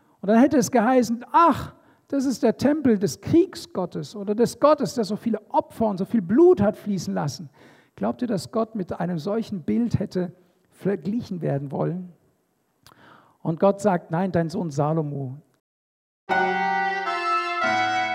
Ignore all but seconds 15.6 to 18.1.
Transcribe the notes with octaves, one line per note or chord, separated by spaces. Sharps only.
F#3 G4 F#5
F4 E6
A2 E5 F#5 F6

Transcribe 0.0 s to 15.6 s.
Und dann hätte es geheißen, ach, das ist der Tempel des Kriegsgottes oder des Gottes, der so viele Opfer und so viel Blut hat fließen lassen. Glaubt ihr, dass Gott mit einem solchen Bild hätte verglichen werden wollen? Und Gott sagt, nein, dein Sohn Salomo,